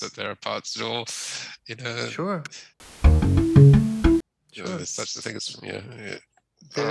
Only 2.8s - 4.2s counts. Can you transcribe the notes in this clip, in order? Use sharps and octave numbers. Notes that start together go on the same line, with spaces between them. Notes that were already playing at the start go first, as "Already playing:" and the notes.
D#2
F#1
E4
C#3
A3
E4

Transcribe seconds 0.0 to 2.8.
that there are parts at all you know sure